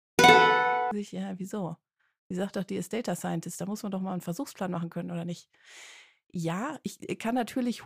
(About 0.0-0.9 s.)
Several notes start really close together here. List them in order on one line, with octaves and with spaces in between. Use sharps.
B4 F#5 A4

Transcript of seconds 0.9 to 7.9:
sich, ja, wieso? Die sagt doch, die ist Data Scientist, da muss man doch mal einen Versuchsplan machen können, oder nicht? Ja, ich kann natürlich